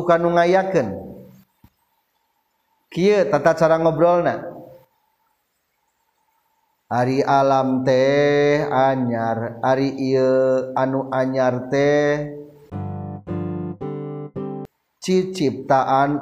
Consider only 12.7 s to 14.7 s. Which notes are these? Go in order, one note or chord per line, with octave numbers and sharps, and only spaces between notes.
G2 D3 F3 D4
G2 D3 F3 D4
D3 G3 C4 G4
D3 G3 C4 G4